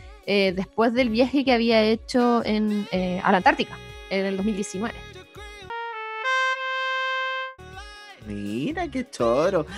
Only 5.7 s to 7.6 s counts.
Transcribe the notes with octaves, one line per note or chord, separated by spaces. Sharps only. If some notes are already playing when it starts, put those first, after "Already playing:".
Already playing: A#4
A4
C5
C5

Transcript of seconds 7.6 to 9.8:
Mira qué choro.